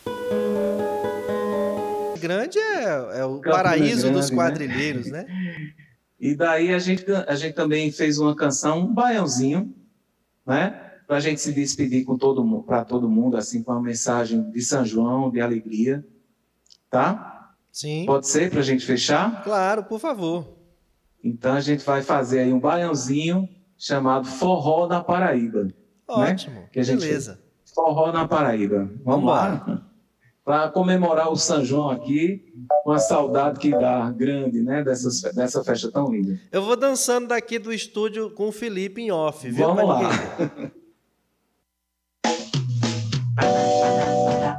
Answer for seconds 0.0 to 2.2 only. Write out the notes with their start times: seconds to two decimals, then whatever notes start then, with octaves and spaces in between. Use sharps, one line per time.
0.06 B4
0.31 G#3
0.55 D4
0.79 G#4
1.04 B4
1.28 G#3
1.52 D4
1.77 G#4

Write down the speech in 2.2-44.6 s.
Grande é, é o Campina paraíso dos Grande, né? quadrilheiros, né? E daí a gente, a gente também fez uma canção, um baiãozinho, né? Para a gente se despedir com todo mundo, para todo mundo, assim, com uma mensagem de São João, de alegria, tá? Sim. Pode ser para a gente fechar? Claro, por favor. Então a gente vai fazer aí um baiãozinho chamado Forró da Paraíba. Ótimo. Que a gente- Beleza. Forró na Paraíba. Vamos Vamos lá? Para comemorar o São João aqui, uma saudade que dá grande, né? Dessas, dessa festa tão linda. Eu vou dançando daqui do estúdio com o Felipe em off, viu? Vamos Pra